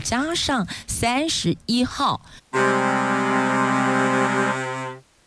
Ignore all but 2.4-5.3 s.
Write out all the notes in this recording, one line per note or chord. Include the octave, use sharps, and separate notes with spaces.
C3 G3 G#3 C4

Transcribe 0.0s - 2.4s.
加上三十一号，